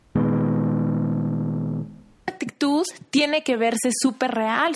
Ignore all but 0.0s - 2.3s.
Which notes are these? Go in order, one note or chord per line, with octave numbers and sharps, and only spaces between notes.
A#2 D#3 G#3 B3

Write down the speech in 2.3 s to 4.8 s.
actitud tiene que verse súper real,